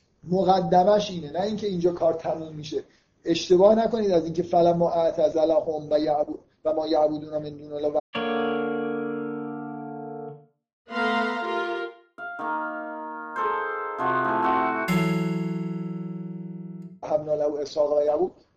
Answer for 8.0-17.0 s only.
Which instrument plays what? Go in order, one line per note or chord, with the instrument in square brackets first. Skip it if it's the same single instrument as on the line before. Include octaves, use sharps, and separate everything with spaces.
[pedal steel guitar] D3 A#3 C#5 D5
[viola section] A3 B3 B4 F5 A#5 C6
F4 G4 A#4
[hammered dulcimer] F5
D#3 A#3
G#4 A4 C5
C3 F3 F#4
A2 G#5
C4 F#4
[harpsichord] E3 F#3 A4 C#5 C6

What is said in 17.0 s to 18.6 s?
حبنا له اسحاق و یعقوب.